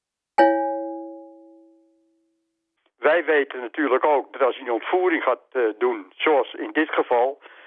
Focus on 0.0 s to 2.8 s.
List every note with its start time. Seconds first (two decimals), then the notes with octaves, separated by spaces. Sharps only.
0.38 E4 C#5 F5 G#5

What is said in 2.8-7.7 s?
wij weten natuurlijk ook dat als je een ontvoering gaat uh, doen, zoals in dit geval...